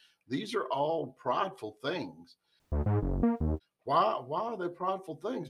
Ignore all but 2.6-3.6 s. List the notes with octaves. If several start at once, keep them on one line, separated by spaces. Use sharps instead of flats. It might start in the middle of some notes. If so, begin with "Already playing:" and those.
D2
G#2
F#1
A#3
D#2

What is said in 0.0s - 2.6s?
These are all prideful things.